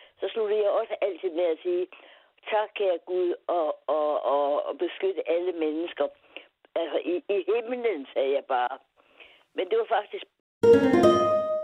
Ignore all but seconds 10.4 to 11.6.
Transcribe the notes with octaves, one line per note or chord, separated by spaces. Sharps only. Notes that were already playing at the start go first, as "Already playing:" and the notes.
A#4
C#4
C4
F4
D#5